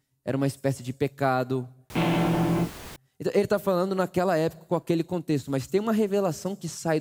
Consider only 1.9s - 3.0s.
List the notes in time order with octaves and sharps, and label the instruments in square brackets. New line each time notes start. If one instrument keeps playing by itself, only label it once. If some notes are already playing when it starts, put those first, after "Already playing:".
[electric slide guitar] B2 E3 F3 D4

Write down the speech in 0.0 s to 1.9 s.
era uma espécie de pecado.